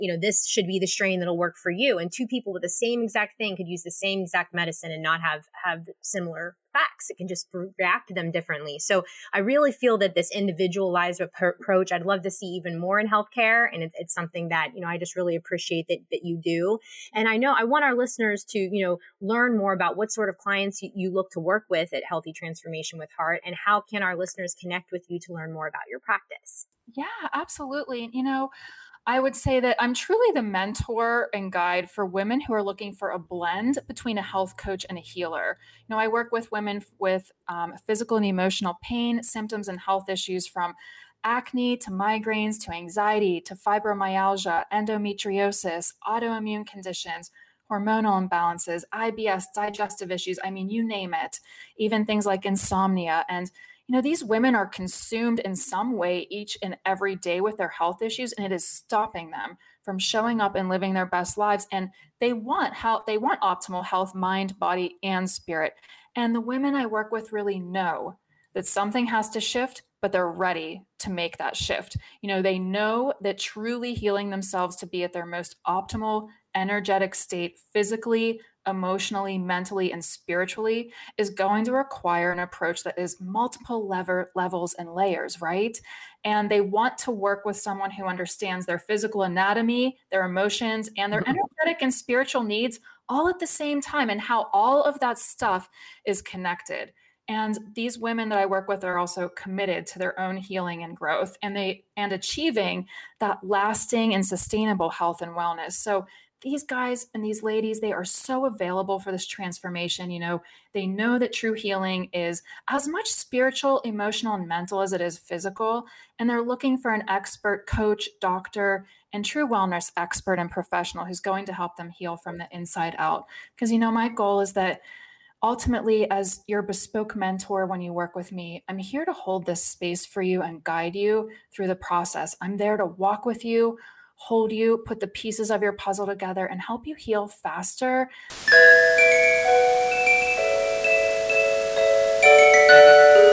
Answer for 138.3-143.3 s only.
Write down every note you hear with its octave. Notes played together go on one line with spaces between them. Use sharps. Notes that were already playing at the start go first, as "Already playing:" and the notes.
A6
B4 E5 G#6
B4 E5 D7
C#7
D7
B4 F#5
B4 F#5 E7
D7
E7
A4 C#5 E5
A4 C#5 E5 E7
A4 C#5 E5 E7
A4 C#5 E5
A4 D5 F#5 D7
C#7
B6
A4 D5 F#5 F#6
G#4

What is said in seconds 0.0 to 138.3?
You know, this should be the strain that'll work for you. And two people with the same exact thing could use the same exact medicine and not have, have similar It can just react to them differently. So I really feel that this individualized approach, I'd love to see even more in healthcare. And it's something that, you know, I just really appreciate that, that you do. And I know I want our listeners to, you know, learn more about what sort of clients you, you look to work with at Healthy Transformation with Heart and how can our listeners connect with you to learn more about your practice? Yeah, absolutely. And you know, I would say that I'm truly the mentor and guide for women who are looking for a blend between a health coach and a healer. You know, I work with women with um, physical and emotional pain, symptoms, and health issues from acne to migraines to anxiety to fibromyalgia, endometriosis, autoimmune conditions, hormonal imbalances, IBS, digestive issues. I mean, you name it, even things like insomnia. And you know, these women are consumed in some way each and every day with their health issues, and it is stopping them from showing up and living their best lives. And they want how they want optimal health, mind, body, and spirit. And the women I work with really know that something has to shift, but they're ready to make that shift. You know, they know that truly healing themselves to be at their most optimal energetic state physically, emotionally, mentally, and spiritually is going to require an approach that is multiple lever levels and layers, right? And they want to work with someone who understands their physical anatomy, their emotions, and their mm-hmm. energetic and spiritual needs all at the same time, and how all of that stuff is connected. And these women that I work with are also committed to their own healing and growth and they and achieving that lasting and sustainable health and wellness. So these guys and these ladies they are so available for this transformation you know. They know that true healing is as much spiritual emotional and mental as it is physical and they're looking for an expert coach doctor and true wellness expert and professional who's going to help them heal from the inside out. Because you know my goal is that ultimately as your bespoke mentor when you work with me i'm here to hold this space for you and guide you through the process. I'm there to walk with you hold you, put the pieces of your puzzle together, and help you heal faster